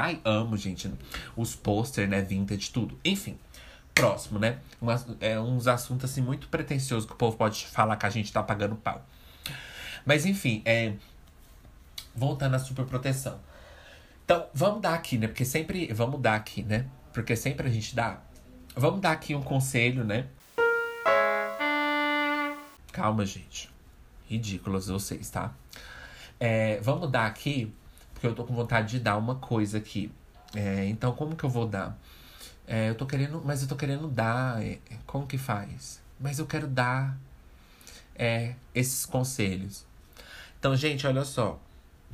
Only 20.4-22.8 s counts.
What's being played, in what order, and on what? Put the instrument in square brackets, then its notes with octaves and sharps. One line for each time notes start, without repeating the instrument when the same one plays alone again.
[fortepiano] A#4
[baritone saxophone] G#3 [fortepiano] C#5 E5
[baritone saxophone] D4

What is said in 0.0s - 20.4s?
Ai, amo, gente. Os pôster, né? Vintage, tudo. Enfim. Próximo, né? Umas, é, uns assuntos, assim, muito pretensiosos que o povo pode falar que a gente tá pagando pau. Mas, enfim, é... Voltando à superproteção. Então, vamos dar aqui, né? Porque sempre... Vamos dar aqui, né? Porque sempre a gente dá... Vamos dar aqui um conselho, né?